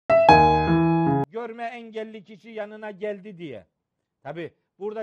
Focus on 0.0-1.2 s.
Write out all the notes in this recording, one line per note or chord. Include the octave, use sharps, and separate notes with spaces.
E5
D#2 G#5
E3
C#3